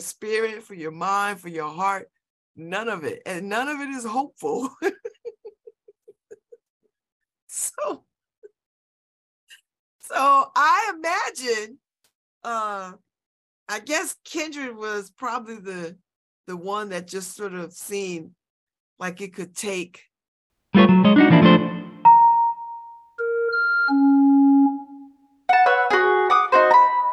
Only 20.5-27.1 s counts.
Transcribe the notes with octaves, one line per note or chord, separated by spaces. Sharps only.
G3 A3 F4 B4 C#5
F#3
G#3 C#5 D#5
D4 D#4 F#4
E3 F3 A#3 D4 E4
F3 A3 C4 D4 C5
A#5
A#4
F6
C#4
F#5 A5
B4 C#5 F#5 E6
F#4 G#4
F#5 D6 D#6
D#4 F#4 C5
A#5 B5